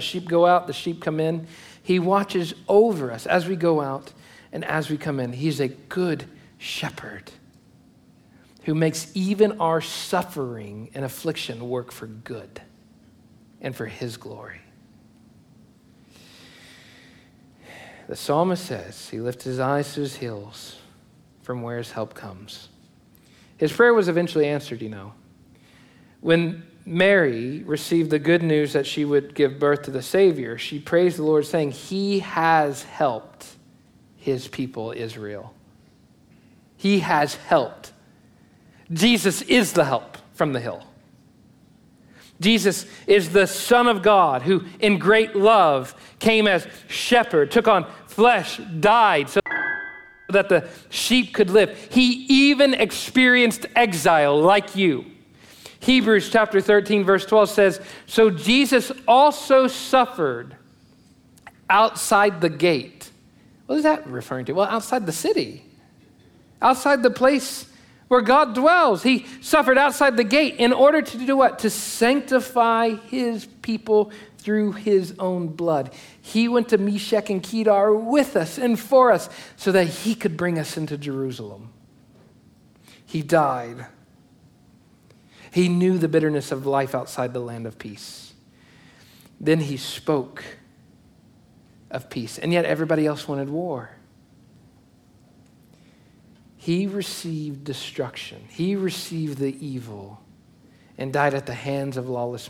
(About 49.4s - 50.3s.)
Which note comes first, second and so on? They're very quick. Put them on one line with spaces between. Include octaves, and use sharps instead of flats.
B6 G#6 G6